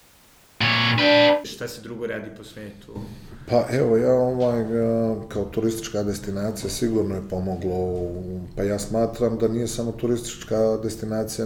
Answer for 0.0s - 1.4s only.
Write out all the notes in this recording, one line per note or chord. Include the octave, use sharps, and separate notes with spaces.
A#2 C#5
D4 B4 G5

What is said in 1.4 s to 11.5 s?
šta se drugo radi po svetu? Pa evo, ja ovaj, kao turistička destinacija sigurno je pomoglo, pa ja smatram da nije samo turistička destinacija